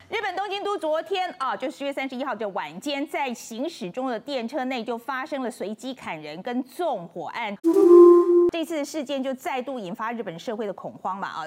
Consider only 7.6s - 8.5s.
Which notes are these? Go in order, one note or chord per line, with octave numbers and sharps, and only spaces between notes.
E4
G4
F4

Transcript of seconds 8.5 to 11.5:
这次的事件就再度引发日本社会的恐慌嘛啊。